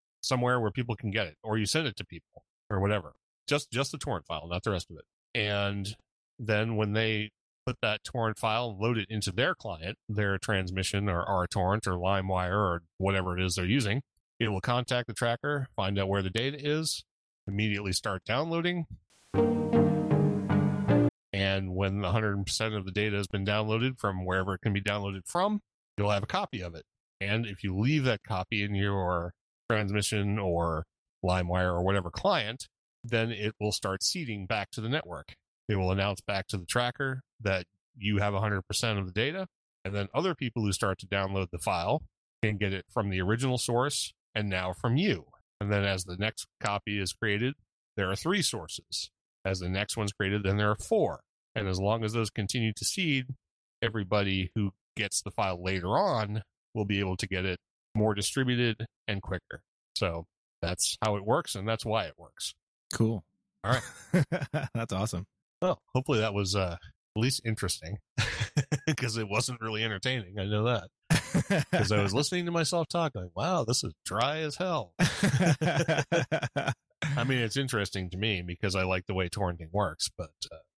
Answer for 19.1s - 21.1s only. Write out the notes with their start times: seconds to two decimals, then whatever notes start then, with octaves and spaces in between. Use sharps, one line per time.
19.34 G2 D#3 A#3
19.73 G2 D#3 A#3
20.11 G2 D3 G#3
20.49 G2 D3 G#3
20.88 A#2 F3 G#3 D4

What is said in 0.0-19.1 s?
somewhere where people can get it, or you send it to people or whatever. Just just the torrent file, not the rest of it. And then when they put that torrent file load it into their client, their transmission or RTorrent or LimeWire or whatever it is they're using, it will contact the tracker, find out where the data is, immediately start downloading.